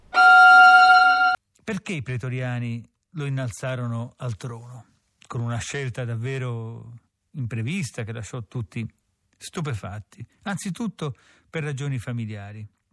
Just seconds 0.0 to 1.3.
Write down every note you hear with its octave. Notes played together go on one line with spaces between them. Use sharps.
F#5 F6